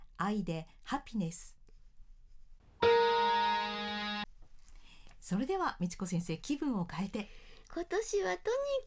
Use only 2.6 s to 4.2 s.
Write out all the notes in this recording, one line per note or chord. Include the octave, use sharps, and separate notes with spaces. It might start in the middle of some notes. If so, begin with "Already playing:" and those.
G#3 A#4 A#5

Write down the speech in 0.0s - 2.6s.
愛でハピネス